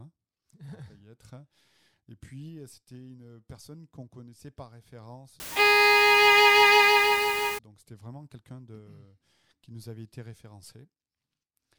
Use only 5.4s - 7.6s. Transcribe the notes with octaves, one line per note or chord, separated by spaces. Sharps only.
G#4 A#5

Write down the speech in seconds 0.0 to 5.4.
Hein. Y être. Et puis, c'était une personne qu'on connaissait par référence.